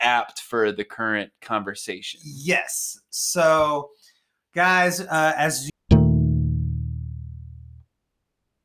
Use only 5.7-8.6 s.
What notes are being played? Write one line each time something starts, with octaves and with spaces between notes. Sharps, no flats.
D#2 A#2 D#3 A3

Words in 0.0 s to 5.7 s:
apt for the current conversation. Yes. So Guys, uh, as